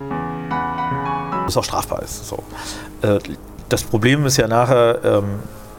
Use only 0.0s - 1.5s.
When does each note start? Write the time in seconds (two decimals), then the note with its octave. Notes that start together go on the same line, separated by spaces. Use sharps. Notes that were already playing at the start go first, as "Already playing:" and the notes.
Already playing: C#3
0.11 E2
0.51 E2 F#5 B5
0.78 F#5 B5
0.91 C#3
1.05 G#5 C#6
1.32 F#3 B5 E6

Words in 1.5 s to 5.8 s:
es auch strafbar ist. So. Äh, das Problem ist ja nachher, ähm,